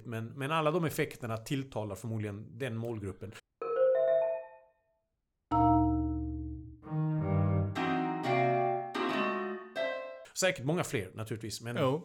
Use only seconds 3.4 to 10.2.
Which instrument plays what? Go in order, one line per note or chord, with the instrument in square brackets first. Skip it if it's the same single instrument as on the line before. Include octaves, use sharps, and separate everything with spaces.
[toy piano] A#4
C5
E5
E5
A5
[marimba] D2 A#2 D#4 F5 A#5 E6
[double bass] D#3
G2 D#3
[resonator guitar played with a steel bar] E3 F#3 C4 D#4 F#4 G#4
C3 A#3 F#4 D5 F5 G5
A#3 C4 D#4 E4 F#4 G#4
G#3 A3 F4 F#4
C5 E5